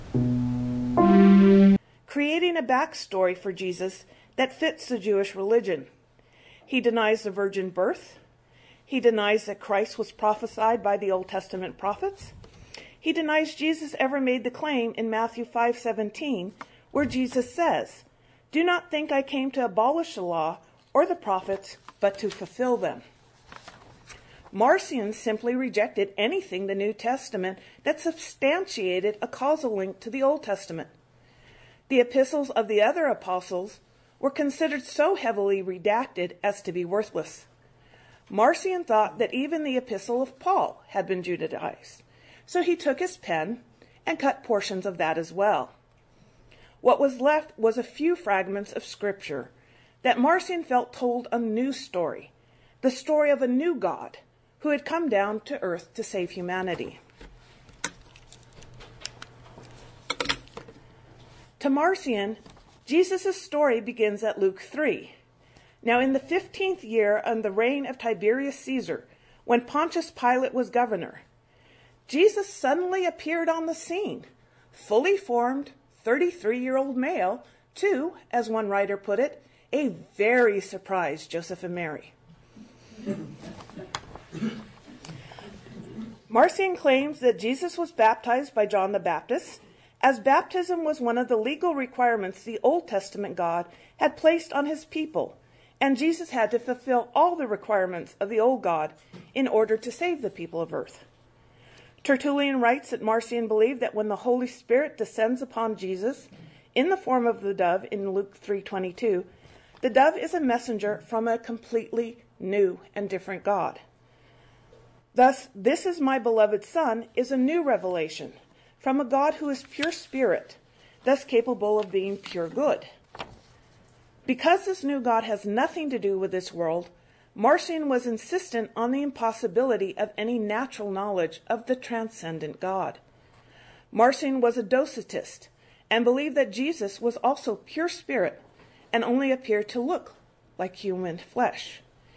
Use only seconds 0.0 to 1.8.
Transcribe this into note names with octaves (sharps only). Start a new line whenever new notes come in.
B2
G3 E4 F4 C6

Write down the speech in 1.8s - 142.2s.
creating a backstory for Jesus that fits the Jewish religion. He denies the virgin birth. He denies that Christ was prophesied by the Old Testament prophets. He denies Jesus ever made the claim in Matthew 5:17 where Jesus says, "Do not think I came to abolish the law or the prophets, but to fulfill them." Marcion simply rejected anything the New Testament that substantiated a causal link to the Old Testament. The epistles of the other apostles were considered so heavily redacted as to be worthless. Marcion thought that even the epistle of Paul had been Judaized, so he took his pen and cut portions of that as well. What was left was a few fragments of scripture that Marcion felt told a new story, the story of a new God who had come down to earth to save humanity. To Marcion, Jesus' story begins at Luke 3. Now, in the 15th year of the reign of Tiberius Caesar, when Pontius Pilate was governor, Jesus suddenly appeared on the scene, fully formed 33 year old male, to, as one writer put it, a very surprised Joseph and Mary. Marcion claims that Jesus was baptized by John the Baptist, as baptism was one of the legal requirements the Old Testament God had placed on his people, and Jesus had to fulfill all the requirements of the old God in order to save the people of earth. Tertullian writes that Marcion believed that when the Holy Spirit descends upon Jesus in the form of the dove in Luke 3:22, the dove is a messenger from a completely new and different God. Thus, this is my beloved Son is a new revelation from a God who is pure spirit, thus capable of being pure good. Because this new God has nothing to do with this world, Marcion was insistent on the impossibility of any natural knowledge of the transcendent God. Marcion was a Docetist and believed that Jesus was also pure spirit and only appeared to look like human flesh.